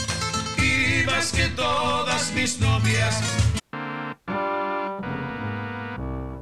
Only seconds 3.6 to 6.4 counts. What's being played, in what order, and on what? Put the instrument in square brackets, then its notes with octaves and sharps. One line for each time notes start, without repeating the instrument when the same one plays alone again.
[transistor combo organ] D3 A#3 C4
[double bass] G3 [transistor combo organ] D4 F4
[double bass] F1 C#3 [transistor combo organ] A#3 B3
[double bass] G#2
C2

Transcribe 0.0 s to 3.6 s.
y más que todas mis novias